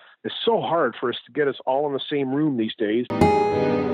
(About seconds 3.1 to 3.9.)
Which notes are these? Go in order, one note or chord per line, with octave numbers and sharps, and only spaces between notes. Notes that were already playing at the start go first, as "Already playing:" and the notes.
Already playing: A2 E3 G3 B3 D#4
G#4
F#2 D3 G3 B3 D#4